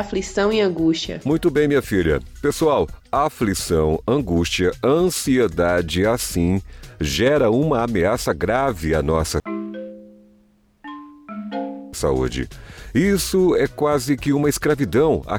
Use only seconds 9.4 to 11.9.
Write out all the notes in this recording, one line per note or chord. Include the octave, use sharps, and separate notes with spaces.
G#3 E4 G4
C5
D4 C6
G#3 A3
C#4 A#4 C5 F5 G#5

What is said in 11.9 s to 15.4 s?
saúde. Isso é quase que uma escravidão a